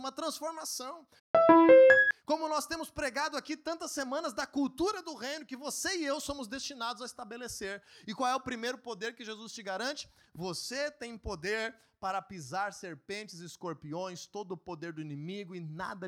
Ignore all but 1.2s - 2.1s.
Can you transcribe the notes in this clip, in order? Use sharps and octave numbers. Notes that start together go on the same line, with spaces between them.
E5
E4
C5
G#6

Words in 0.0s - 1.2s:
uma transformação.